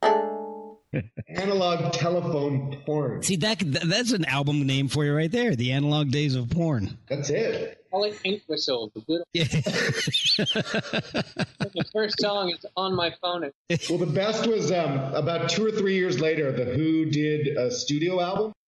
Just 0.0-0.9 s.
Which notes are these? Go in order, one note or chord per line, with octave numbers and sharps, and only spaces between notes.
G#3 A3 D4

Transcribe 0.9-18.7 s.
analog telephone porn. See that that's an album name for you right there. The analog days of porn. That's it. Call it ink whistle. The, good, Yeah. the first song is on my phone. Well, the best was um, about two or three years later. The Who did a studio album.